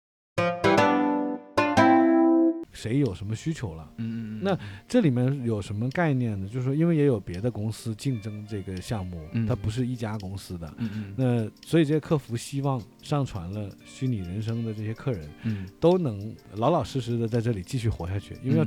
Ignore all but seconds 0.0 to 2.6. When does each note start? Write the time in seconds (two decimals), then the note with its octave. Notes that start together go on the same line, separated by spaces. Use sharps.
0.38 F3
0.64 E3 G3
0.78 B3 D4
1.58 D4 F4
1.77 C4 E4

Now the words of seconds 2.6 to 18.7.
谁有什么需求了。嗯那这里面有什么概念呢？就是说，因为也有别的公司竞争这个项目，嗯。它不是一家公司的。嗯嗯。那所以这些客服希望上传了虚拟人生的这些客人嗯。都能老老实实的在这里继续活下去，因为要嗯。